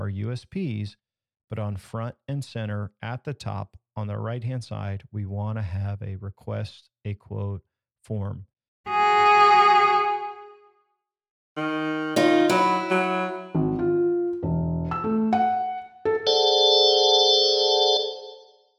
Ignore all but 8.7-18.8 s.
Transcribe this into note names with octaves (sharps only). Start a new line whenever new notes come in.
F#4 G#4
D#3
D#3 D#4 F4
F#3 E4
F#3
G#1
F4
E1
E6
A3
F#5
A4
G#4 A4 C5 D5 F#5 A5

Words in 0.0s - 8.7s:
our USPs, but on front and center at the top on the right hand side, we want to have a request a quote form.